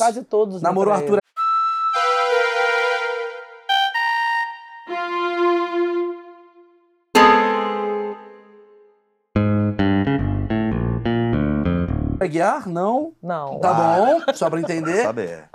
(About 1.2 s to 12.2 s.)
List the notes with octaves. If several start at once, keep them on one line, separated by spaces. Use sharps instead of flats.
E6
B4 F5 G5
A#4
G5
A#5
F4
G#3 B3 C4 G#4 A4
G#2
G2
C#3
G1
A2
A#1
A#2
D2
F2
D1